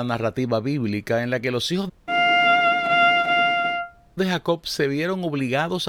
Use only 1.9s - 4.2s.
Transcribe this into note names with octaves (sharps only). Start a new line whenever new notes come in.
F5
F5
F5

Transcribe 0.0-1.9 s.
narrativa bíblica en la que los hijos